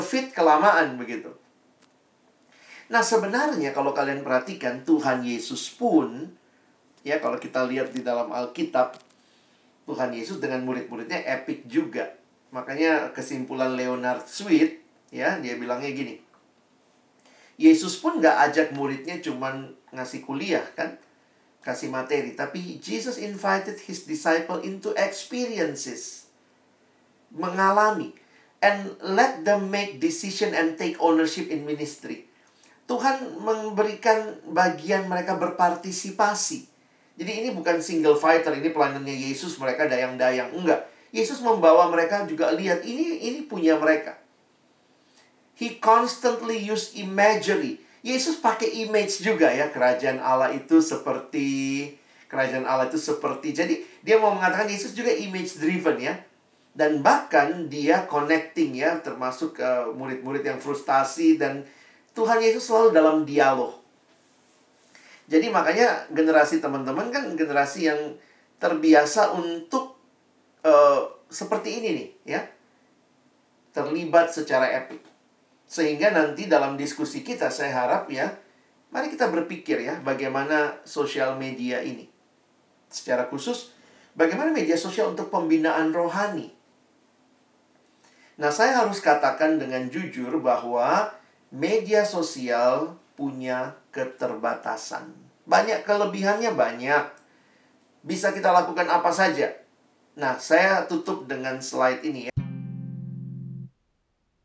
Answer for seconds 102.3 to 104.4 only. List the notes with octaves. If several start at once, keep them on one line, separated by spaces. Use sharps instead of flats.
C3 F3 G3 C4